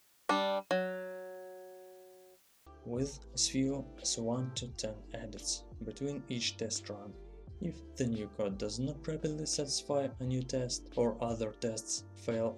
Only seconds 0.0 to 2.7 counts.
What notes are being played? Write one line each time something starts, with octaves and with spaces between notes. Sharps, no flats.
G3 D4
F#3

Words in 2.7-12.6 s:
with as few as 1 to 10 edits between each test run. If the new code does not rapidly satisfy a new test or other tests fail